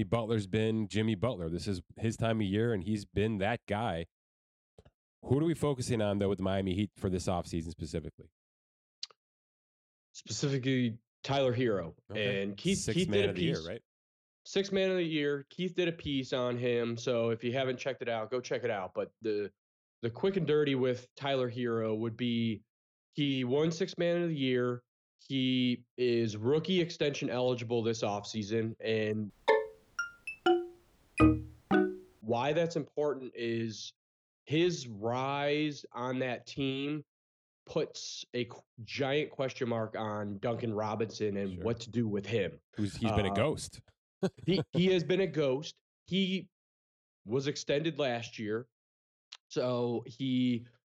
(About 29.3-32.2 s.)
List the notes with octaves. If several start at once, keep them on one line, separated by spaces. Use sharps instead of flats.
A4 C5 C#5 A5 A#5
F6
E7
F4 F#5
D#2 A#2 D#4 B6 D#7
G3 D#4 F#4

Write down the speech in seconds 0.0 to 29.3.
Butler's been Jimmy Butler. This is his time of year, and he's been that guy who are we focusing on though with the Miami Heat for this offseason specifically? Specifically, Tyler Herro okay. and Keith. Six Keith man did a of the piece. year, right? Six man of the year. Keith did a piece on him, so if you haven't checked it out, go check it out. But the the quick and dirty with Tyler Herro would be he won six man of the year. He is rookie extension eligible this offseason. And